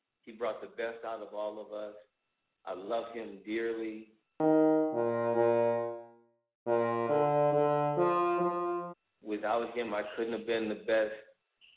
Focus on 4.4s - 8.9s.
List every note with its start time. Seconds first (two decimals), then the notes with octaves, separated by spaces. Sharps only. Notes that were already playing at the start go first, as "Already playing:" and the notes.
Already playing: D#3
4.93 A#2
5.36 A#2
6.67 A#2
7.09 D3
7.53 D3
7.97 F3
8.40 F3